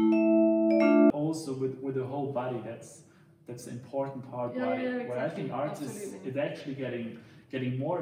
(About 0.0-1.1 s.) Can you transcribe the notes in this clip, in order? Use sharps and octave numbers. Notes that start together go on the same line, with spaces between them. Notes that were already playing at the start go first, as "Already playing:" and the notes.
Already playing: A3 E4
E5
D5
A3 D4 F4 E5